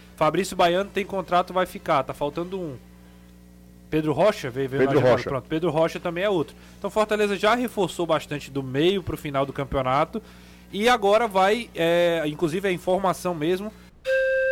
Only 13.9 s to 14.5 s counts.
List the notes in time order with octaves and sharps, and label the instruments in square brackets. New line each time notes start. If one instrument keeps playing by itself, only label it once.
[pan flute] C5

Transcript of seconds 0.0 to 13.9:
Fabrício Baiano tem contrato, vai ficar. Tá faltando um. Pedro Rocha veio, veio na Pedro Rocha. Pronto, Pedro Rocha também é outro. Então Fortaleza já reforçou bastante do meio pro final do campeonato. E agora vai, é, inclusive a informação mesmo,